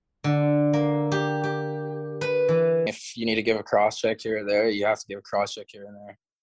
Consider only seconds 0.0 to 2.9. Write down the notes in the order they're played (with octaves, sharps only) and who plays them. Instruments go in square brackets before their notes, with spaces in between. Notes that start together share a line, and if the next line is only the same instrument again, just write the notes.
[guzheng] D3
A#3
G4
G4
B4
E3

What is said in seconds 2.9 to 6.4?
If you need to give a cross check here or there, you have to give a cross check here and there.